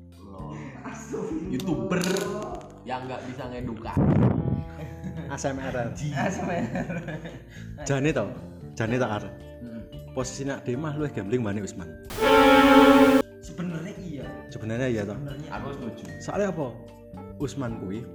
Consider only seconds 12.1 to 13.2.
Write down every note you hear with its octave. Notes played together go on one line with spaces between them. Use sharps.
C4 C#4 A4